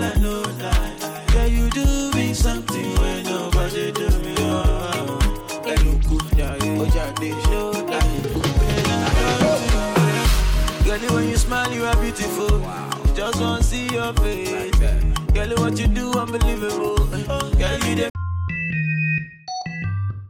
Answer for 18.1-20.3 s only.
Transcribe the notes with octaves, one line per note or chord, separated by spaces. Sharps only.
F2
E3
D#3
F#5
E3
G2